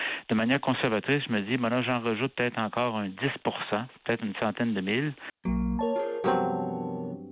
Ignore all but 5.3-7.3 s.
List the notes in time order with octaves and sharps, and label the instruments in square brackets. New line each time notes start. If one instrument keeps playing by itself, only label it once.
[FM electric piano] B1 F#3 [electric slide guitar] A#3
[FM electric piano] A#4 C#5 A5
[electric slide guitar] F4 G#4 C5
[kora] G2 F#3 C4 [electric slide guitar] C3 F3 B3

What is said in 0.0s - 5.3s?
De manière conservatrice, je me dis, ben là, j'en rajoute peut-être encore un 10% peut-être une centaine de mille,